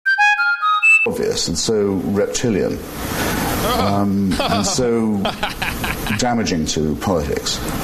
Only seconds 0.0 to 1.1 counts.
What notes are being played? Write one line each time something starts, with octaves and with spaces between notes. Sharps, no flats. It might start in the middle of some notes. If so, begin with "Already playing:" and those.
G6
G#5
F6
D#6
E7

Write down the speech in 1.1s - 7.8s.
obvious and so reptilian um, and so damaging to politics.